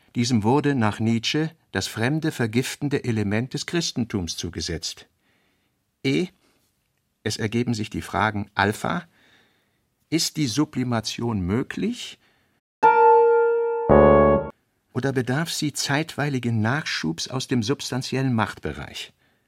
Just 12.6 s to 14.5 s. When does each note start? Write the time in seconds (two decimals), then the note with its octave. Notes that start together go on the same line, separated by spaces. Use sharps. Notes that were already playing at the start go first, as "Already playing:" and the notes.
12.83 A#4 A5
13.90 D2 G#3 C#5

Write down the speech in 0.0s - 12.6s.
Diesem wurde nach Nietzsche das fremde, vergiftende Element des Christentums zugesetzt. E. Es ergeben sich die Fragen Alpha. Ist die Sublimation möglich